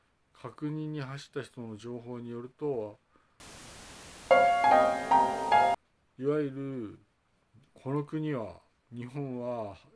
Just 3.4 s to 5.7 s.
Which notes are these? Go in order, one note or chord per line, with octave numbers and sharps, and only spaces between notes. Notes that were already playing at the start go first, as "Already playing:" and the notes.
C#5 F5
G#5
D#5 G5
G5 A#5
F5 G#5